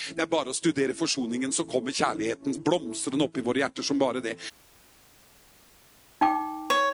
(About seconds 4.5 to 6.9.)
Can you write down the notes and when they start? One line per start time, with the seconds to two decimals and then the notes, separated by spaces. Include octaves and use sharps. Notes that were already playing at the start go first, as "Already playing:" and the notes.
6.21 D#4 G5 D6
6.70 C#5